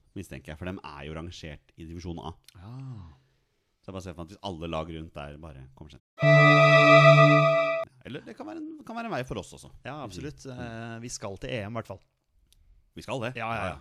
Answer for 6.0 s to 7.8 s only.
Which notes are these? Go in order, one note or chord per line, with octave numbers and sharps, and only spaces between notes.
D3 E5 D6 D#6